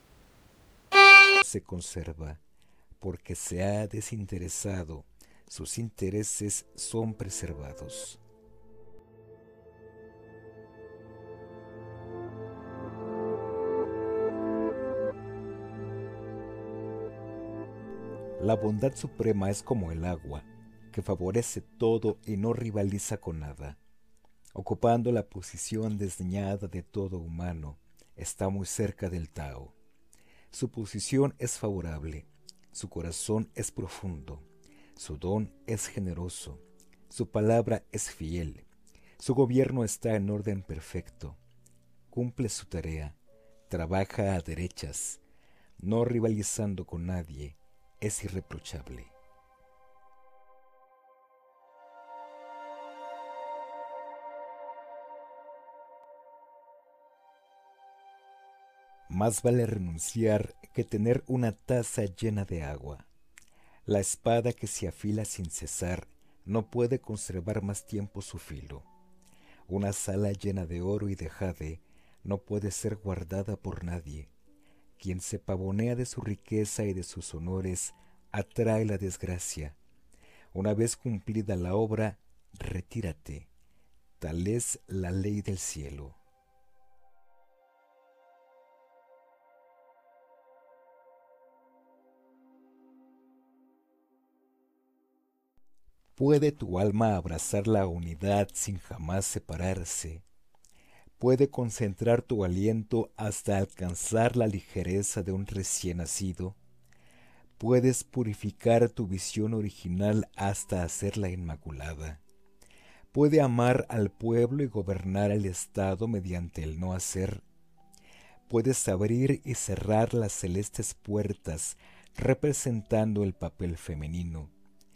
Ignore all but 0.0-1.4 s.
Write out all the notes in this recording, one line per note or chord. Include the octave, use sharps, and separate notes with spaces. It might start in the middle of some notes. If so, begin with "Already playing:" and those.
G4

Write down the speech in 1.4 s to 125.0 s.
se conserva, porque se ha desinteresado, sus intereses son preservados. La bondad suprema es como el agua, que favorece todo y no rivaliza con nada. Ocupando la posición desdeñada de todo humano, está muy cerca del Tao. Su posición es favorable, su corazón es profundo, su don es generoso, su palabra es fiel, su gobierno está en orden perfecto, cumple su tarea, trabaja a derechas, no rivalizando con nadie, es irreprochable. Más vale renunciar que tener una taza llena de agua. La espada que se afila sin cesar no puede conservar más tiempo su filo. Una sala llena de oro y de jade no puede ser guardada por nadie. Quien se pavonea de su riqueza y de sus honores atrae la desgracia. Una vez cumplida la obra, retírate. Tal es la ley del cielo. ¿Puede tu alma abrazar la unidad sin jamás separarse? Puede concentrar tu aliento hasta alcanzar la ligereza de un recién nacido. Puedes purificar tu visión original hasta hacerla inmaculada. Puede amar al pueblo y gobernar el Estado mediante el no hacer. Puedes abrir y cerrar las celestes puertas representando el papel femenino.